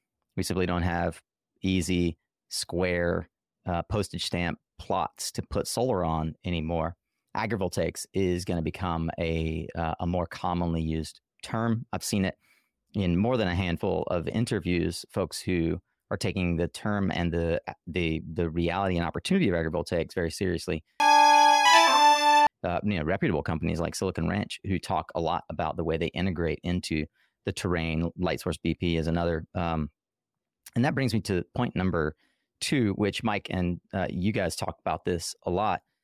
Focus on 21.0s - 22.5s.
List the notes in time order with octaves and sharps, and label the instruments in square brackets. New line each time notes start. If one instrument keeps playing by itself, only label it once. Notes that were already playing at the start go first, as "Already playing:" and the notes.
Already playing: [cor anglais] D4 [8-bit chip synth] G#5
[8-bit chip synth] B5
[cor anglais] E4 [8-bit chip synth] A5
[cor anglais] C4
D4
D4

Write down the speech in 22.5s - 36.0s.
uh, you know, reputable companies like Silicon Ranch who talk a lot about the way they integrate into the terrain. Lightsource BP is another. Um, and that brings me to point number two, which Mike and uh, you guys talk about this a lot